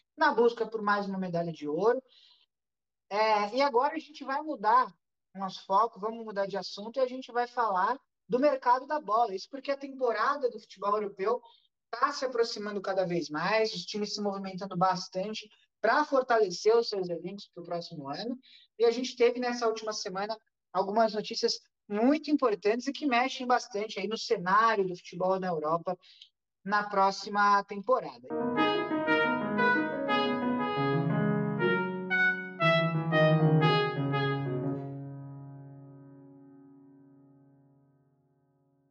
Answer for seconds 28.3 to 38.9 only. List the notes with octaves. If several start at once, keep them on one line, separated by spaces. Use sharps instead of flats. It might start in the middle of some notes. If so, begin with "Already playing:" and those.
Already playing: A#3 D#4
B3
D#4 G#4
E4
D#4
D#4 A#4
B3
G#3
A#3 B4
D#4
C#4
B3 G#4
B3
B3
G#4
C#3
E3
G#3
F#3 A#4
F#5
E3 E5
E3
E3
D#3 D#5
E3
D#3
C#3
B2 G#4
C#3
C#3 G#4
B2
C#3